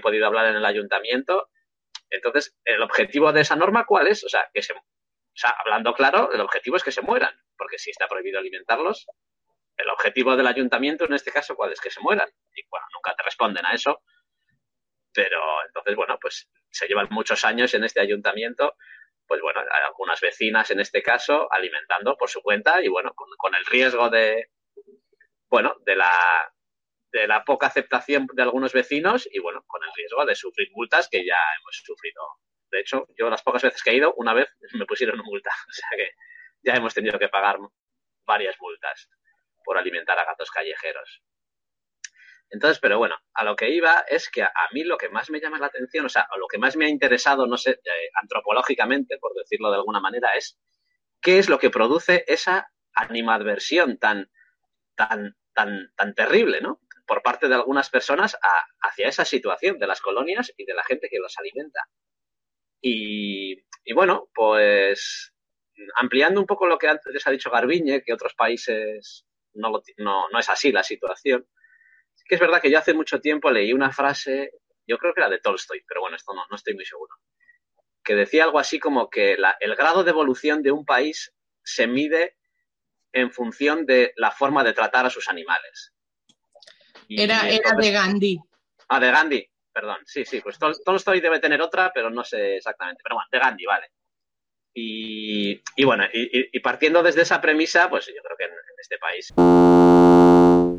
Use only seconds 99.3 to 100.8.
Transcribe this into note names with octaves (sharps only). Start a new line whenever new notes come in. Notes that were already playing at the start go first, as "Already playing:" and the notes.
F2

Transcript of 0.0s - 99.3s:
he podido hablar en el ayuntamiento. Entonces, ¿el objetivo de esa norma cuál es? O sea, que se, o sea, hablando claro, el objetivo es que se mueran, porque si está prohibido alimentarlos, el objetivo del ayuntamiento en este caso, ¿cuál es? Que se mueran. Y bueno, nunca te responden a eso. Pero entonces, bueno, pues se llevan muchos años en este ayuntamiento, pues bueno, algunas vecinas en este caso alimentando por su cuenta y bueno, con, el riesgo de, bueno, de la, de la poca aceptación de algunos vecinos y bueno, con el riesgo de sufrir multas que ya hemos sufrido. De hecho, yo las pocas veces que he ido, una vez me pusieron multa, o sea que ya hemos tenido que pagar varias multas por alimentar a gatos callejeros. Entonces, pero bueno, a lo que iba es que a, mí lo que más me llama la atención, o sea, o lo que más me ha interesado, no sé, eh, antropológicamente, por decirlo de alguna manera, es qué es lo que produce esa animadversión tan, tan, tan, tan terrible, ¿no? Por parte de algunas personas hacia esa situación de las colonias y de la gente que los alimenta. Y, bueno, pues ampliando un poco lo que antes ha dicho Garbiñe, que otros países no, no, no es así la situación que es verdad que yo hace mucho tiempo leí una frase, yo creo que era de Tolstoy, pero bueno, esto no, no estoy muy seguro, que decía algo así como que el grado de evolución de un país se mide en función de la forma de tratar a sus animales. Era, era de Gandhi. Ah, de Gandhi, perdón. Sí, sí, pues Tolstoy debe tener otra, pero no sé exactamente. Pero bueno, de Gandhi, vale. Y, bueno, y, partiendo desde esa premisa, pues yo creo que en, en, este país